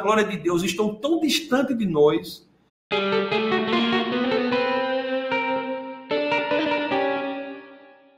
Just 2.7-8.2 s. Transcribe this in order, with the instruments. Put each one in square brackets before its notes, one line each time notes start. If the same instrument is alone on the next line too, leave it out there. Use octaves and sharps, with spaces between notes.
[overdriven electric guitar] G3 [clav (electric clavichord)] G#4
[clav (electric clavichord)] A4
[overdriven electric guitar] A3 [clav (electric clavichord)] G#4
[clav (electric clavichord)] F#4
[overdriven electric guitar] A3
[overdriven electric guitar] A#3 [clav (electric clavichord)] F4
[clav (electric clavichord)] F#4
[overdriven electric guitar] B3
C4
[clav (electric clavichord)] A4
[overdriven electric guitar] B3
[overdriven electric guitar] C4 [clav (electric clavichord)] B4
[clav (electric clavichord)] A#4
[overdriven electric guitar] D4 [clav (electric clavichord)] A4
[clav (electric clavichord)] A#4
[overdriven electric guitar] D4 [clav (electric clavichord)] B4
[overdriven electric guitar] D#4
[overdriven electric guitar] D4 [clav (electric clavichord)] A#4
[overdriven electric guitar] C#4 [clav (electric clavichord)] G4